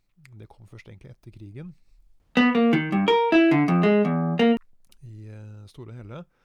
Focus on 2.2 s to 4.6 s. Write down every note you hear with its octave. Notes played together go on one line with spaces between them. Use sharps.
B3
A#3
D#3
G2
A#4
E4
D3
F2
G#3
E2
A#3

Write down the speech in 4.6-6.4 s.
i uh, store og hele.